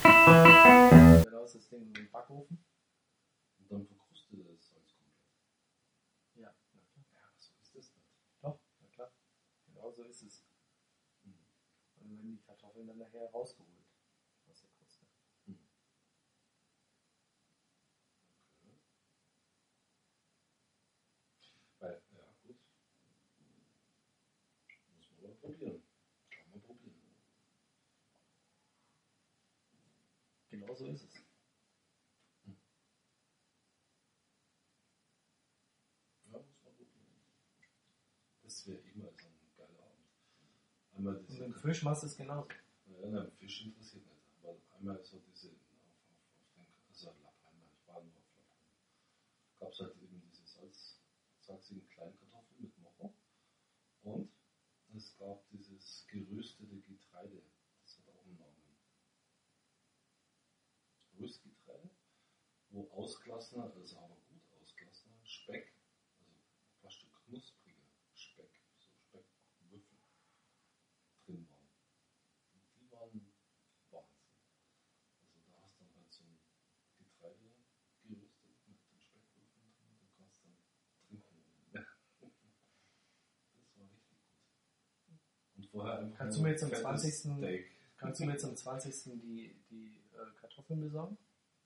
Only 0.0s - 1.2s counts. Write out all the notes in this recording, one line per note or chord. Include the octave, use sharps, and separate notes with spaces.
E4
E3
E4
B3
E2